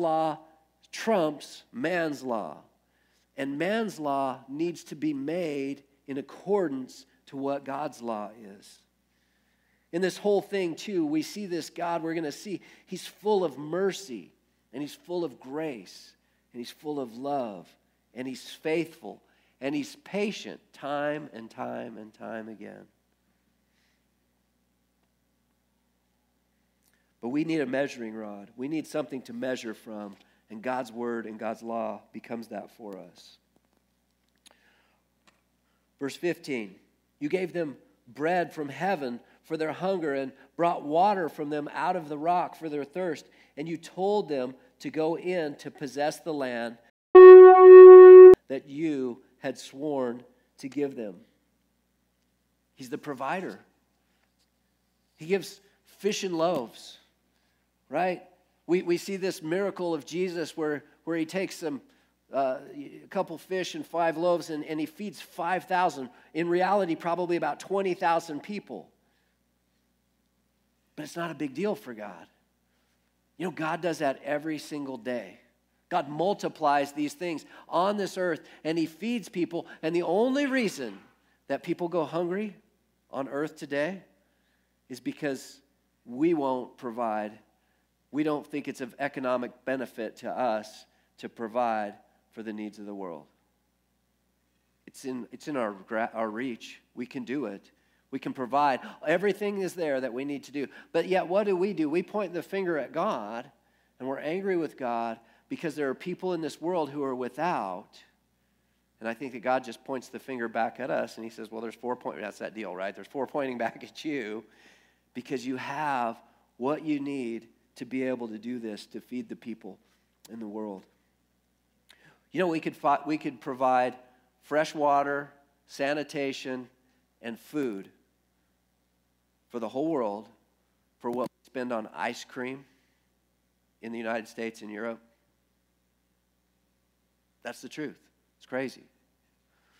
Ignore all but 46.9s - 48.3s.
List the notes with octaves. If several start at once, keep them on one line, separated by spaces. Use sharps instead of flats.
F#4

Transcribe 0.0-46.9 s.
law trumps man's law, and man's law needs to be made in accordance to what God's law is. In this whole thing, too, we see this God, we're going to see he's full of mercy, and he's full of grace, and he's full of love, and he's faithful, and he's patient time and time and time again. But we need a measuring rod. We need something to measure from, and God's word and God's law becomes that for us. Verse 15 You gave them bread from heaven for their hunger and brought water from them out of the rock for their thirst. And you told them to go in to possess the land